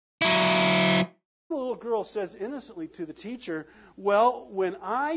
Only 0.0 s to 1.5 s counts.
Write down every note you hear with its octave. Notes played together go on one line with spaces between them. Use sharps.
F#3 E4